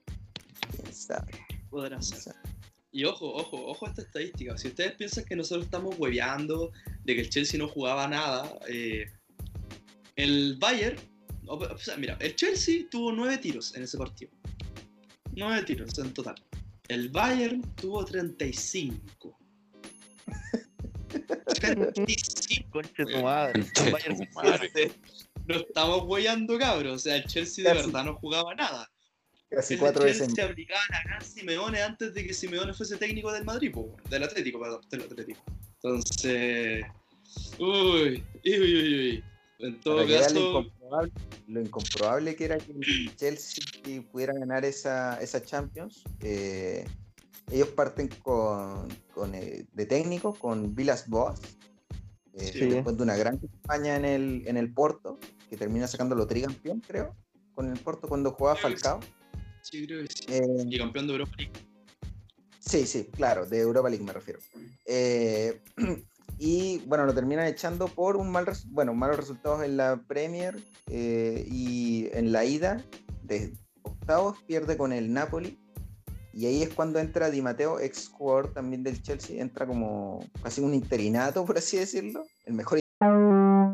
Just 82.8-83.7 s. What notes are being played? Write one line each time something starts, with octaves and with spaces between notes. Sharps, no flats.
G#3
G3